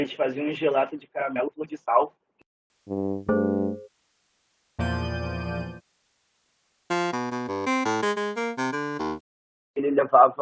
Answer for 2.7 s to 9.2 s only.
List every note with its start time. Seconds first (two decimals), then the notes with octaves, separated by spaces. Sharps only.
2.88 G2
3.29 G2 A3 G#4 C5
4.79 E2 A#2 F3 D5 G6 D#7
6.90 F3
7.13 B2
7.31 B2
7.48 G2
7.66 C4
7.85 A2
8.02 G#3
8.16 G#3
8.36 A#3
8.58 C3
8.72 D3
8.99 D#2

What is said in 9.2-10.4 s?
Ele levava